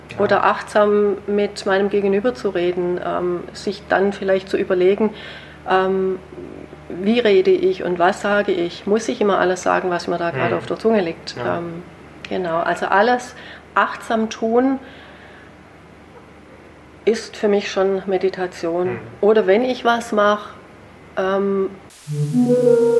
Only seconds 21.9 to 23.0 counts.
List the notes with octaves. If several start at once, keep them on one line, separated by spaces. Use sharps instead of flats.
D3
B3
B4
A#4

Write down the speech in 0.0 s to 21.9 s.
Ja. Oder achtsam mit meinem Gegenüber zu reden, ähm, sich dann vielleicht zu überlegen, ähm, wie rede ich und was sage ich. Muss ich immer alles sagen, was mir da gerade mhm. auf der Zunge liegt? Ja. Ähm, genau, also alles achtsam tun ist für mich schon Meditation. Mhm. Oder wenn ich was mache, ähm,